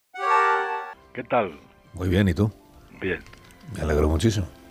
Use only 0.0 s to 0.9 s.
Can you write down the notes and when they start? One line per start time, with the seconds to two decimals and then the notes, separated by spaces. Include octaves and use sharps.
0.15 F#5
0.19 G4
0.22 C#5
0.26 A#4
0.30 A5